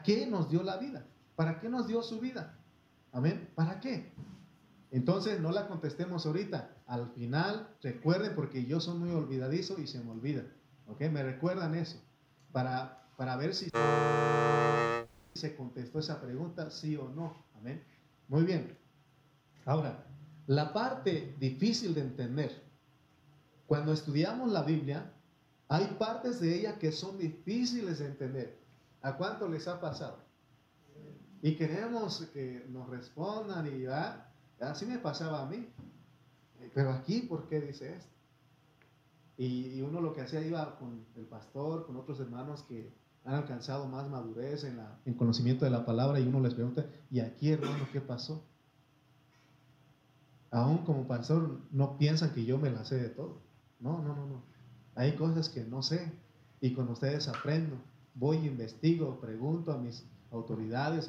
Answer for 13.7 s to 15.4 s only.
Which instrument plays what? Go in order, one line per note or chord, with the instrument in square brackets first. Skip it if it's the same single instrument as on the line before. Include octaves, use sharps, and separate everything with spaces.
[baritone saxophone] A#2 [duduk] D3